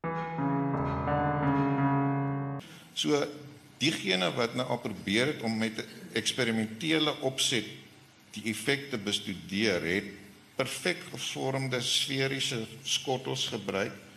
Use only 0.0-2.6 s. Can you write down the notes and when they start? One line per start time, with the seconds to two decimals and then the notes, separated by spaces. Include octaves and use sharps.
0.04 E3
0.38 C#3
0.74 E1
1.07 D3
1.42 C#3
1.78 C#3